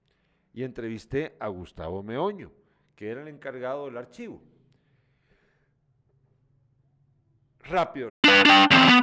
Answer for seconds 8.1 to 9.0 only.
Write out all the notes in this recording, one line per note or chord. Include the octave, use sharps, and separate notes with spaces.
D4 B4
D4 G5
E2 C4
B3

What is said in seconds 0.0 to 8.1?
Y entrevisté a Gustavo Meoño, que era el encargado del archivo. Rápido